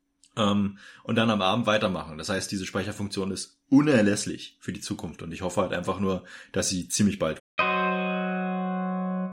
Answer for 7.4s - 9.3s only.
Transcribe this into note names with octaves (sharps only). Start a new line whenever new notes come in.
F#3 F#4 C5 D#5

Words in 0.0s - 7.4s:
ähm, und dann am Abend weitermachen. Das heißt, diese Speicherfunktion ist unerlässlich für die Zukunft und ich hoffe halt einfach nur, dass sie ziemlich bald